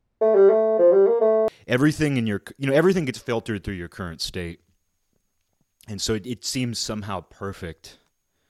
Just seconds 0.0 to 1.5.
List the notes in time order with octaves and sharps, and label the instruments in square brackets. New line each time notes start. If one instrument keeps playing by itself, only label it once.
[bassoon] A3
G3
A3
F3
G3
A#3
A3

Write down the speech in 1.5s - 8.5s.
everything in your you know everything gets filtered through your current state, and so it, it seems somehow perfect